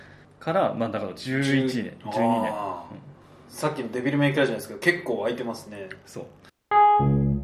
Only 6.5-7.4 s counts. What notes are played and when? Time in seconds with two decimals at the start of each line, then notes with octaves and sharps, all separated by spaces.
6.71 G#4
6.99 C#2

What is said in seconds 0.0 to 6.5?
からまあだから11年12年、うん。さっきのデビルメイクライじゃないですけど結構空いてますね。そう、